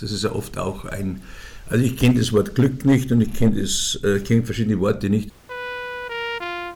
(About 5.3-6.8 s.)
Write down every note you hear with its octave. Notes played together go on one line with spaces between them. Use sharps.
B4
A#4
F4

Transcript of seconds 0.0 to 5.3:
Das ist ja oft auch ein, also ich kenne das Wort Glück nicht und ich kenne äh, kenn verschiedene Worte nicht,